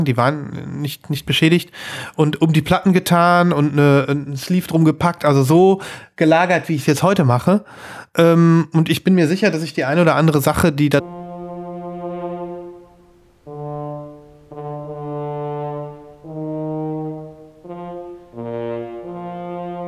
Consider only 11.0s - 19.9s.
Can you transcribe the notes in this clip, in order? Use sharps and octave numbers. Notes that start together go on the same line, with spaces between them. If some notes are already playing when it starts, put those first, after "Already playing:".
Already playing: F3
D3
D3
D3
D#3
F3
A#2
F3